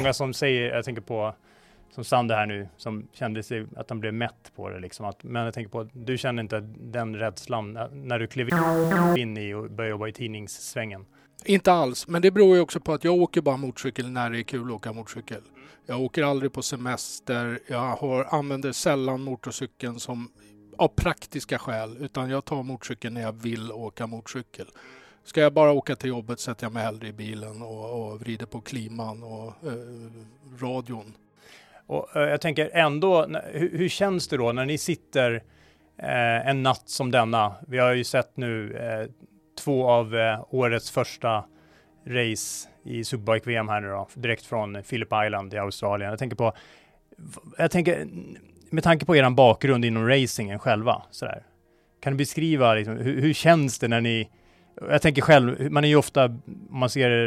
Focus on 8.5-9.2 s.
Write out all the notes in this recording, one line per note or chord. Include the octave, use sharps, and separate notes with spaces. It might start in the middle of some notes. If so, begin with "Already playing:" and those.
F3
E3
G3
F3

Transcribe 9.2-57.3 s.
in i och började jobba i tidningssvängen. Inte alls, men det beror ju också på att jag åker bara motorcykel när det är kul att åka motorcykel. Jag åker aldrig på semester, jag har, använder sällan motorcykeln som av praktiska skäl, utan jag tar motorcykeln när jag vill åka motorcykel. Ska jag bara åka till jobbet sätter jag mig hellre i bilen och, och vrider på kliman och eh, radion. Och eh, jag tänker ändå, hur, hur känns det då när ni sitter eh, en natt som denna? Vi har ju sett nu eh, två av eh, årets första race i Superbike-VM här nu då, direkt från Phillip Island i Australien. Jag tänker på, jag tänker, med tanke på er bakgrund inom racingen själva, sådär. Kan du beskriva liksom, hur, hur känns det när ni jag tänker själv, man är ju ofta, om man ser